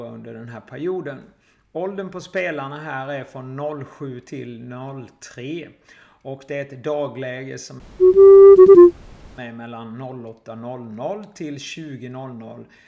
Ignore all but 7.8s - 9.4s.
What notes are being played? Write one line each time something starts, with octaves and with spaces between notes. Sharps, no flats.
F#4
G4
F#4
G4
F4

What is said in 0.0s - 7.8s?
under den här perioden. Åldern på spelarna här är från 07 till 03. Och det är ett dagläge som